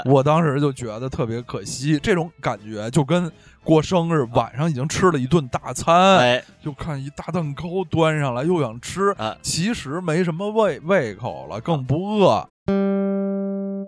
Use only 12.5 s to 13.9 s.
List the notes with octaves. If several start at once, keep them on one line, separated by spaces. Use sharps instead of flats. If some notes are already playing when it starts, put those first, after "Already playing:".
G3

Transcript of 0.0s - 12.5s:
我当时就觉得特别可惜，这种感觉就跟过生日晚上已经吃了一顿大餐，哎。就看一大蛋糕端上来又想吃，啊。其实没什么胃胃口了，更不饿。